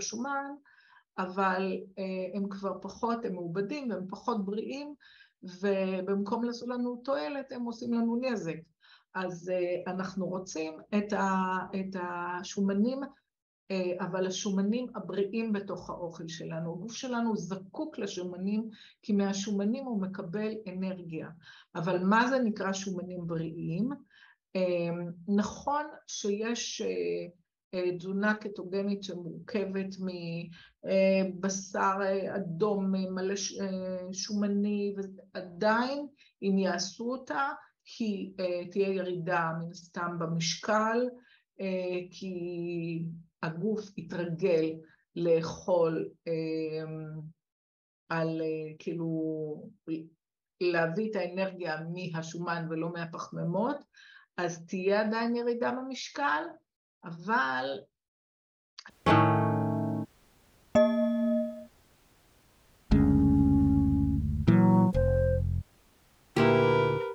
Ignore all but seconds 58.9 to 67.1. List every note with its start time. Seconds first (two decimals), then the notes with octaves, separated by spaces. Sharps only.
59.06 A2 D#3 A3 C#4
60.75 A#3 D#5
62.91 F#1 D2 G#3 C#4
64.47 A#2 E3 F#3
64.94 F1 C5
66.36 D2 A#2 E4 G4 A#4 B4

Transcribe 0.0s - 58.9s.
השומן, אבל הם כבר פחות, הם מעובדים והם פחות בריאים, ובמקום לעשות לנו תועלת, הם עושים לנו נזק. אז אנחנו רוצים את, את השומנים, אבל השומנים הבריאים בתוך האוכל שלנו. הגוף שלנו זקוק לשומנים, כי מהשומנים הוא מקבל אנרגיה. אבל מה זה נקרא שומנים בריאים? Uh, נכון שיש... Uh, תזונה קטוגנית שמורכבת מבשר אדום מלא שומני, ועדיין אם יעשו אותה כי תהיה ירידה מן הסתם במשקל, כי הגוף יתרגל לאכול על כאילו להביא את האנרגיה מהשומן ולא מהפחמימות, אז תהיה עדיין ירידה במשקל, אבל